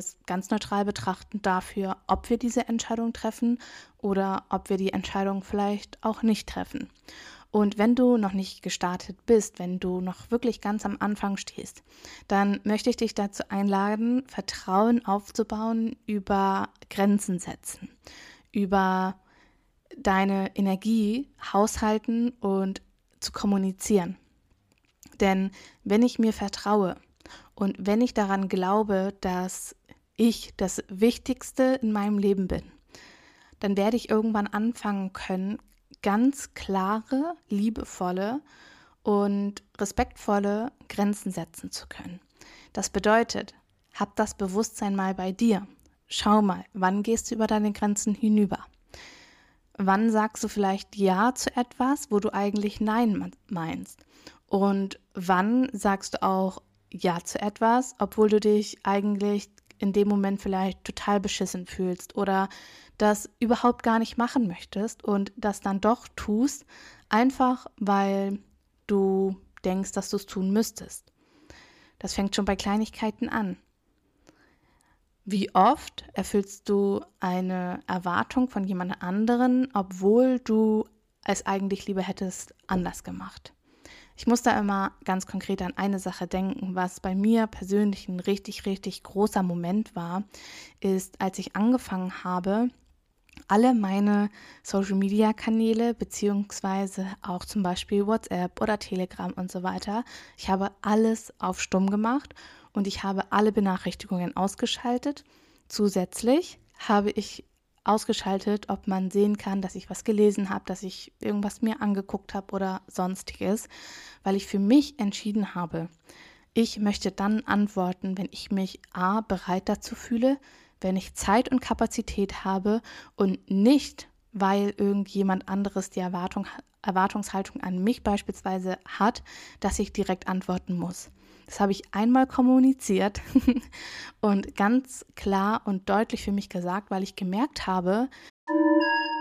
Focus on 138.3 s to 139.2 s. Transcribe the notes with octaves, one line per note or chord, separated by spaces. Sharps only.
D#4 E4 D5
A#5 G#6